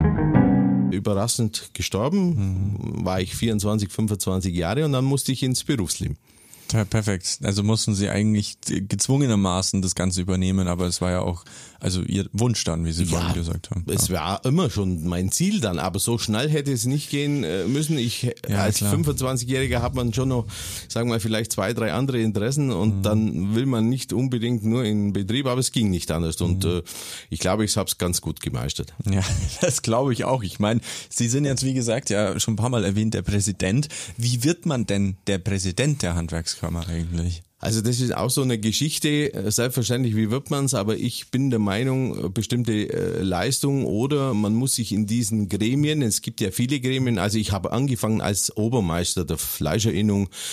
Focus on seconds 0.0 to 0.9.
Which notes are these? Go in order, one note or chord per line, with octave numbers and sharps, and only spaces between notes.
D#2 G#3
G1 D#3
C3 G3 B3 C#4